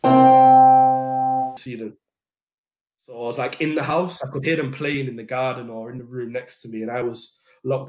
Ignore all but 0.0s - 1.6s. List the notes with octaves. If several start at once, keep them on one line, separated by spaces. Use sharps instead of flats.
C3 C4 C5 G5